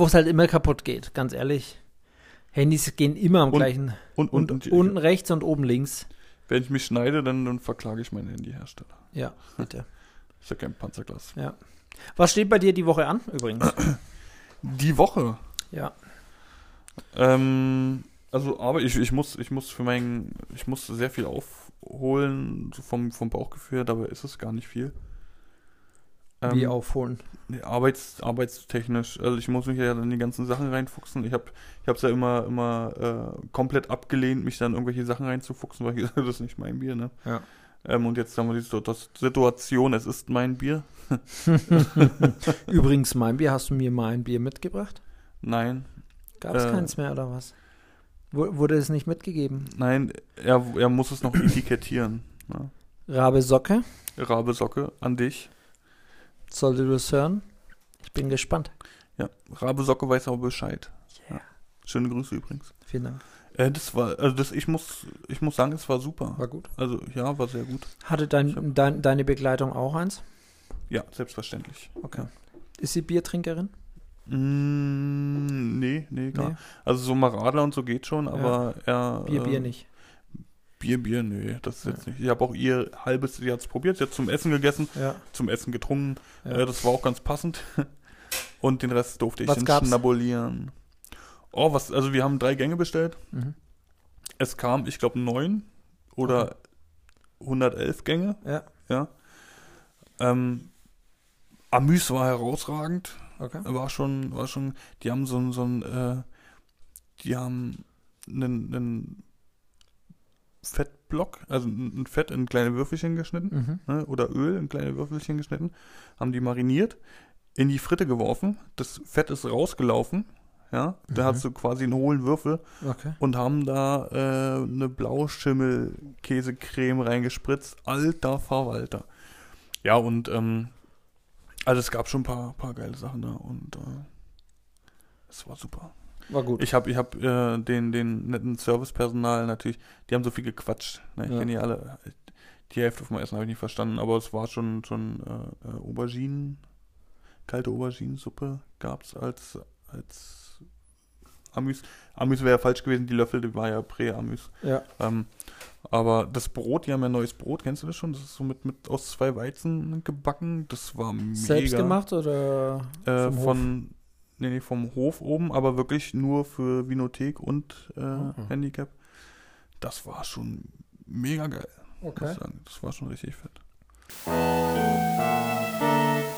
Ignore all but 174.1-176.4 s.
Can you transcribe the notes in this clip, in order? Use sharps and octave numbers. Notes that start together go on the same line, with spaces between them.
E2 B3 D#5 A5
E3 A3 F#5 G5
A#2 E5
D3 A#3 D4 A4 E5 A#5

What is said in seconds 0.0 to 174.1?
wo es halt immer kaputt geht, ganz ehrlich. Handys gehen immer am und, gleichen. Und, und, und, unten rechts und oben links. Wenn ich mich schneide, dann, dann verklage ich meinen Handyhersteller. Ja, bitte. ist ja kein Panzerglas. Ja. Was steht bei dir die Woche an, übrigens? Die Woche? Ja. Ähm, also, aber ich, ich muss, ich muss für meinen, ich muss sehr viel aufholen, vom, vom Bauchgefühl, dabei ist es gar nicht viel. Wie Ähm, aufholen? Nee, Arbeits, arbeitstechnisch. Also ich muss mich ja dann in die ganzen Sachen reinfuchsen. Ich habe ich hab's ja immer, immer äh, komplett abgelehnt, mich dann irgendwelche Sachen reinzufuchsen, weil ich gesagt das ist nicht mein Bier, ne? Ja. Ähm, und jetzt haben wir die Situation, es ist mein Bier. Übrigens, mein Bier, hast du mir mal ein Bier mitgebracht? Nein, Gab es Äh. keins mehr oder was? Wurde es nicht mitgegeben? nein, er, er muss es noch etikettieren. Ne? Rabe Socke, Rabe Socke an dich. sollte du es hören? Ich bin gespannt. Ja, Rabe Socke weiß aber Bescheid. Ja. Schöne Grüße übrigens. Vielen Dank. Äh, das war, also das, ich muss, ich muss sagen, es war super. War gut. Also ja, war sehr gut. Hatte dein, hab- dein, deine Begleitung auch eins? Ja, selbstverständlich. Okay. Ist sie Biertrinkerin? Mm, nee, nee, gar Nee. Also so Maradler und so geht schon, aber er. Bier, äh, Bier nicht. Bier, Bier, nee, das ist Ja. jetzt nicht. Ich habe auch ihr halbes, es probiert, sie hat zum Essen gegessen, Ja. zum Essen getrunken. ja. Äh, das war auch ganz passend. Und den Rest durfte ich dann schnabulieren. Oh, was, also wir haben drei Gänge bestellt. Mhm. Es kam, ich glaube, neun oder 111 Gänge, Ja. ja. Ähm, Amüs war herausragend. Okay. war schon, war schon, die haben so ein, so ein, äh, die haben einen, einen Fettblock, also ein Fett in kleine Würfelchen geschnitten, Mhm. ne, oder Öl in kleine Würfelchen geschnitten, haben die mariniert, in die Fritte geworfen, das Fett ist rausgelaufen, ja, da Mhm. hast du quasi einen hohlen Würfel Okay. und haben da äh, eine Blauschimmel-Käsecreme reingespritzt, alter Verwalter. Ja, und ähm, also es gab schon ein paar, paar geile Sachen da und äh, es war super. War gut. Ich habe ich hab, äh, den, den netten Servicepersonal natürlich, die haben so viel gequatscht. Ne? Ich Ja. kenne die alle. Die Hälfte vom Essen habe ich nicht verstanden, aber es war schon, schon äh, äh, Auberginen, kalte Auberginensuppe gab es als, als Amüs. Amüs wäre falsch gewesen, die Löffel, die war ja Prä-Amüs. ja. Ähm, aber das Brot, die haben ja neues Brot, kennst du das schon? Das ist so mit, mit aus zwei Weizen gebacken. Das war mega. Selbst gemacht oder Äh, vom Hof? von, nee, nee, vom Hof oben, aber wirklich nur für Vinothek und äh, Mhm. Handicap. Das war schon mega geil, muss Okay. ich sagen. Das war schon richtig fett.